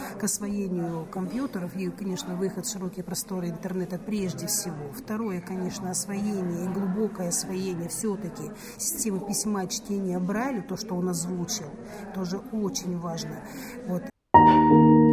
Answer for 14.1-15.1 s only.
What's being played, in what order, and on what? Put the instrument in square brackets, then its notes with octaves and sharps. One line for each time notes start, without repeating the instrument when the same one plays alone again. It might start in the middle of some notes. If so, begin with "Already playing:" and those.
[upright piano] D#2 A#5
D#3 A#3